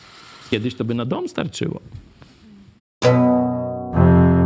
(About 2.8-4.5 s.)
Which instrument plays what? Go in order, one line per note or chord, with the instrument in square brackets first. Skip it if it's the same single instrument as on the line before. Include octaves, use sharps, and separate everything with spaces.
[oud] F#2 B2 B4
[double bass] F2 C3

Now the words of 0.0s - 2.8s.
kiedyś to by na dom starczyło.